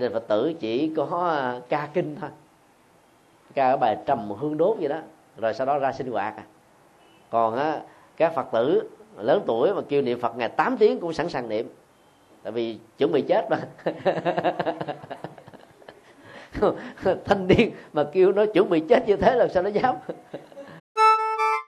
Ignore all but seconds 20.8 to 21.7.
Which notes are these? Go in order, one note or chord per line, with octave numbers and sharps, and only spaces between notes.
A4 E6
A4
A4 D6
C6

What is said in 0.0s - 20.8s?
đình phật tử chỉ có ờ, ca kinh thôi. Ca ở bài trầm hương đốt vậy đó. Rồi sau đó ra sinh hoạt. À còn á các phật tử lớn tuổi mà kêu niệm phật ngày 8 tiếng cũng sẵn sàng niệm. Tại vì chuẩn bị chết mà. Thanh niên mà kêu nó chuẩn bị chết như thế làm sao nó dám?